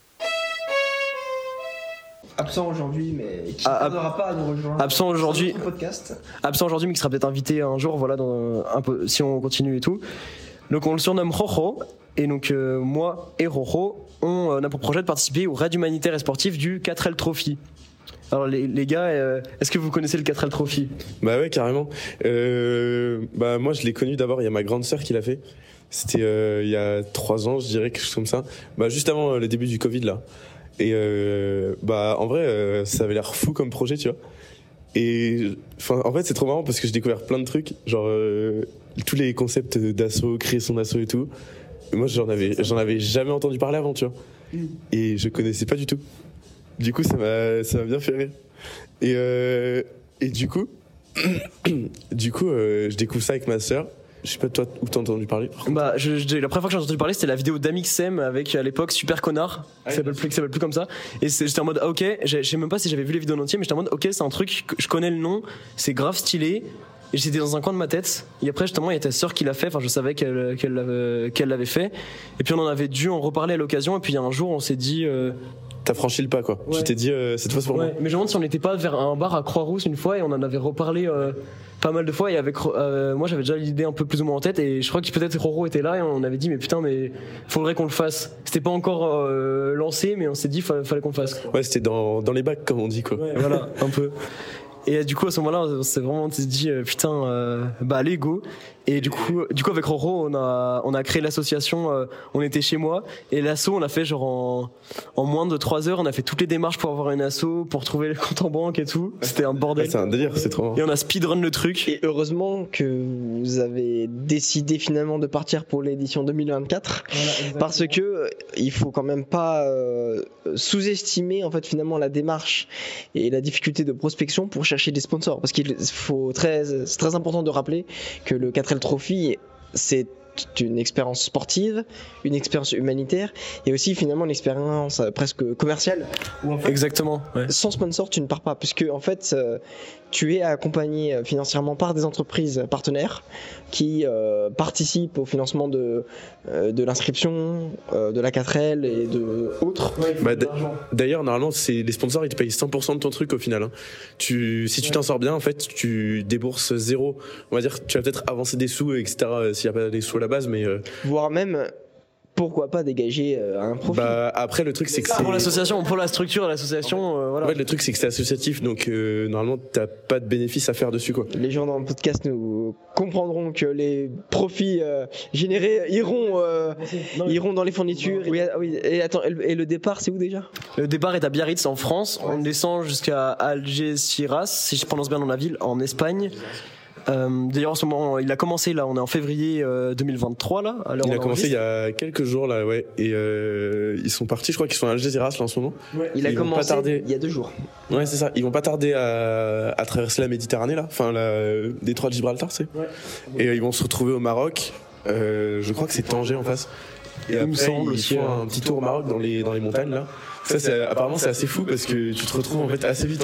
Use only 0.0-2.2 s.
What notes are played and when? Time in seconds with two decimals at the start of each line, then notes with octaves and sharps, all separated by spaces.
0.22 E5
0.68 C#5
1.13 C5
1.59 E5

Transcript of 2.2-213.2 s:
Absent aujourd'hui, mais qui Ah, ne tardera pas à nous rejoindre. absent aujourd'hui. Podcast. absent aujourd'hui, mais qui sera peut-être invité un jour, voilà, dans un peu, si on continue et tout. Donc on le surnomme Rojo, et donc euh, moi et Rojo, on euh, a pour projet de participer au raid humanitaire et sportif du 4L Trophy. Alors les, les gars, euh, est-ce que vous connaissez le 4L Trophy? Bah ouais, carrément. Euh, bah moi, je l'ai connu d'abord. Il y a ma grande sœur qui l'a fait. C'était euh, il y a trois ans, je dirais quelque chose comme ça. Bah juste avant euh, le début du Covid là. Et euh, bah en vrai, euh, ça avait l'air fou comme projet, tu vois. Et enfin, en fait, c'est trop marrant parce que j'ai découvert plein de trucs, genre euh, tous les concepts d'assaut, créer son assaut et tout. Et moi, j'en avais, j'en avais jamais entendu parler avant, tu vois. Et je connaissais pas du tout. Du coup, ça m'a, ça m'a bien fait rire. Et euh, et du coup, du coup, euh, je découvre ça avec ma sœur. Je sais pas toi où t'as entendu parler. Bah, je, je- la première fois que j'ai entendu parler, c'était la vidéo d'Amixem avec à l'époque Super Connard, Ah qui s'appelle plus, qui s'appelle plus comme ça. Et c'est- j'étais en mode, ah, ok, j'ai- je sais même pas si j'avais vu les vidéos en entier, mais j'étais en mode, ok, c'est un truc, que je connais le nom, c'est grave stylé. Et j'étais dans un coin de ma tête. Et après, justement, il y a ta sœur qui l'a fait. Enfin, je savais qu'elle qu'elle l'avait qu'elle l'avait fait. Et puis, on en avait dû en reparler à l'occasion. Et puis, il y a un jour, on s'est dit, euh, T'as franchi le pas quoi. Ouais. Tu t'es dit euh, cette fois c'est pour moi. Ouais, mais je me demande si on n'était pas vers un bar à Croix-Rousse une fois et on en avait reparlé euh, pas mal de fois et avec euh, moi j'avais déjà l'idée un peu plus ou moins en tête et je crois que peut-être Roro était là et on avait dit mais putain mais faudrait qu'on le fasse. C'était pas encore euh, lancé mais on s'est dit fa- fallait qu'on le fasse. Ouais, c'était dans, dans les bacs comme on dit quoi. Ouais, voilà, un peu. Et euh, du coup à ce moment-là on s'est vraiment dit euh, putain euh, bah allez go et du coup du coup avec Roro on a on a créé l'association euh, on était chez moi. Et l'asso on l'a fait genre en en moins de trois heures. On a fait toutes les démarches pour avoir une asso pour trouver le compte en banque et tout. C'était un bordel. C'est un délire, c'est trop et on a speedrun le truc. Et heureusement que vous avez décidé finalement de partir pour l'édition 2024 parce que euh, il faut quand même pas euh, sous-estimer en fait finalement la démarche et la difficulté de prospection pour chercher des sponsors. Parce qu'il faut très c'est très important de rappeler que le 4L Trophy c'est une expérience sportive, une expérience humanitaire et aussi finalement une expérience euh, presque commerciale où en fait exactement ouais. sans sponsor, tu ne pars pas, puisque en fait, euh, tu es accompagné euh, financièrement par des entreprises partenaires qui euh, participent au financement de, euh, de l'inscription, euh, de la 4L et de autres. Bah, D'ailleurs, normalement, c'est les sponsors, ils te payent 100% de ton truc au final. hein. Tu, si tu t'en sors bien, en fait, tu débourses zéro. On va dire, tu vas peut-être avancer des sous, etc. S'il y a pas des sous à la base, mais euh, Voire même, pourquoi pas dégager euh, un profit. bah après le truc c'est que c'est pour l'association pour la structure de l'association euh, voilà en fait le truc c'est que c'est associatif, donc euh, normalement t'as pas de bénéfice à faire dessus quoi. Les gens dans le podcast nous comprendront que les profits euh, générés iront, euh, iront dans les fournitures. Oui, ah oui, et attends, et le départ, c'est où déjà? Le départ est à Biarritz en France on descend jusqu'à Algeciras si je prononce bien dans la ville en Espagne Euh, D'ailleurs, en ce moment, il a commencé là. On est en février euh, 2023 là. à l'heure où Il a commencé il y a quelques jours là, ouais, et euh, ils sont partis. Je crois qu'ils sont à Algeciras là en ce moment. Il a Ils vont pas commencé tarder. il y a deux jours. Ouais, c'est ça. Ils vont pas tarder à, à traverser la Méditerranée là, enfin la détroit de Gibraltar, c'est. Et euh, ils vont se retrouver au Maroc. Euh, je crois que c'est Tanger en face. Et Il après, me semble aussi, font ouais. un petit tour au Maroc dans les dans les montagnes là. Ça, c'est apparemment c'est assez fou parce que tu te retrouves en fait assez vite